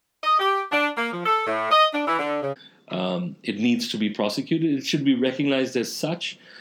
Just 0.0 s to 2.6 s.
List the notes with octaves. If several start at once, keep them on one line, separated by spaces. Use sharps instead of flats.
D#5
G4
D4
A#3
F3
A4
A2
D#5
D4
E3
D3
C#3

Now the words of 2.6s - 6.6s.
um, it needs to be prosecuted. It should be recognized as such.